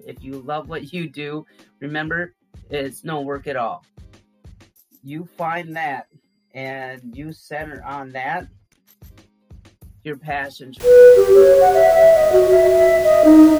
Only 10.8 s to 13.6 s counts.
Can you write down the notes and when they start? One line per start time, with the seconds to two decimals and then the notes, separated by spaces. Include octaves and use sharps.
10.84 B4
11.16 G4
11.35 C#5
11.61 F#5
11.74 E5
11.89 E5
12.15 D#5
12.33 F#4
12.51 E5
12.73 E5
13.04 D#5
13.25 D#4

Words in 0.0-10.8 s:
if you love what you do, remember, it's no work at all you find that and you center on that, your passions